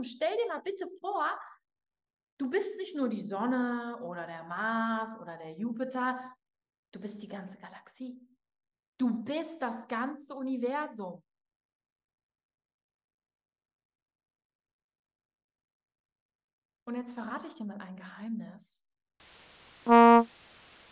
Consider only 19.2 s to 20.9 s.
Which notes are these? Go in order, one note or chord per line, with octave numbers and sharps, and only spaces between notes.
A#3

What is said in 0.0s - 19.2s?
Stell dir mal bitte vor, du bist nicht nur die Sonne oder der Mars oder der Jupiter, du bist die ganze Galaxie. Du bist das ganze Universum. Und jetzt verrate ich dir mal ein Geheimnis.